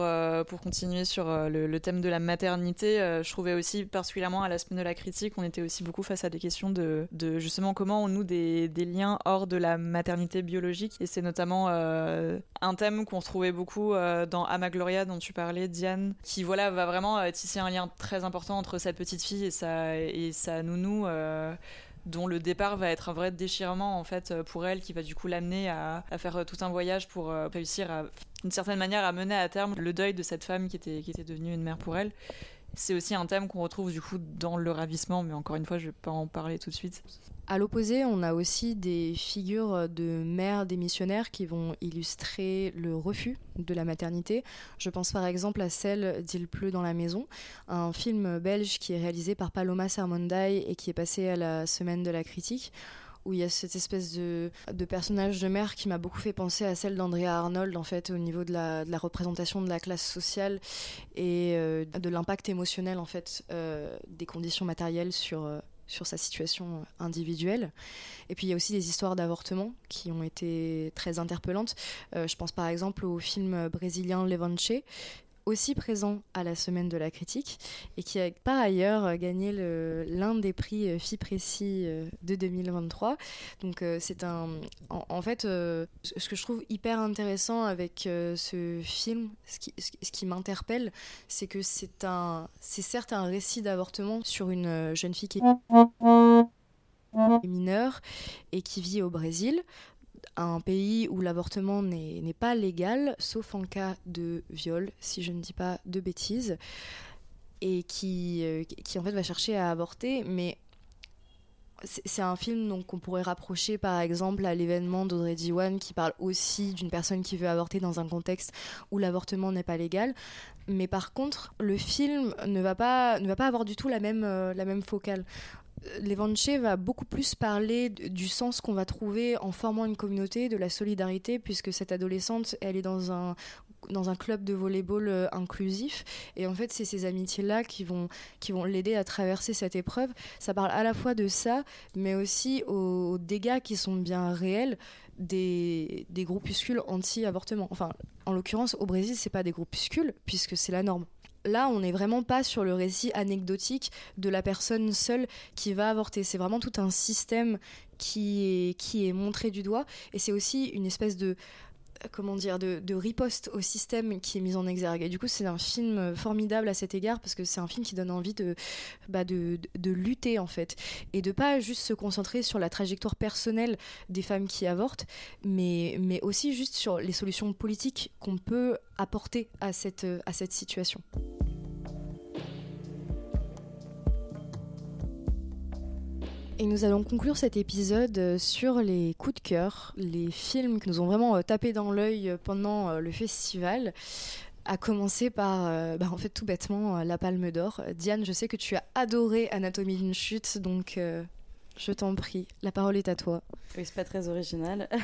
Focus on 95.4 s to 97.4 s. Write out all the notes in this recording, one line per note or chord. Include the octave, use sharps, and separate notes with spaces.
B3
A#3
A#3
A3
A#3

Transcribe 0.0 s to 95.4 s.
euh, pour continuer sur euh, le, thème de la maternité, euh, je trouvais aussi particulièrement à la semaine de la critique, on était aussi beaucoup face à des questions de, justement comment on noue des, liens hors de la maternité biologique, et c'est notamment un thème qu'on retrouvait beaucoup dans Amagloria dont tu parlais, Diane, qui voilà va vraiment tisser un lien très important entre cette petite fille et sa et sa nounou dont le départ va être un vrai déchirement en fait pour elle qui va du coup l'amener à, faire tout un voyage pour euh, réussir à d'une certaine manière à mener à terme le deuil de cette femme qui était qui était devenue une mère pour elle c'est aussi un thème qu'on retrouve du coup dans le ravissement, mais encore une fois, je vais pas en parler tout de suite. À l'opposé, on a aussi des figures de mères démissionnaires qui vont illustrer le refus de la maternité. Je pense par exemple à celle d'Il pleut dans la maison, un film belge qui est réalisé par Paloma Sermonday et qui est passé à la semaine de la critique où il y a cette espèce de, personnage de mère qui m'a beaucoup fait penser à celle d'Andrea Arnold en fait au niveau de la, de la représentation de la classe sociale et euh, de l'impact émotionnel en fait euh, des conditions matérielles sur euh, sur sa situation individuelle. Et puis il y a aussi des histoires d'avortement qui ont été très interpellantes. Euh, je pense par exemple au film brésilien Levanche, aussi présent à la semaine de la critique et qui a par ailleurs gagné l'un des prix FIPRECI de 2023. Donc c'est un... En, fait, ce que je trouve hyper intéressant avec ce film, ce qui, ce qui m'interpelle, c'est que c'est. C'est certes un récit d'avortement sur une jeune fille qui